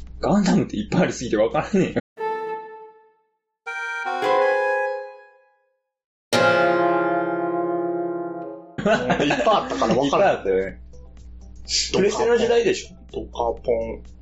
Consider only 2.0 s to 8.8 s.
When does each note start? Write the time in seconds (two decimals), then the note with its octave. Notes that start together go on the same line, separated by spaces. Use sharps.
2.19 A4
3.67 A#4 G5
4.06 C4 F#4
4.22 G#4 B4 C5
4.41 G#5
6.33 C#3 E3 F3 F4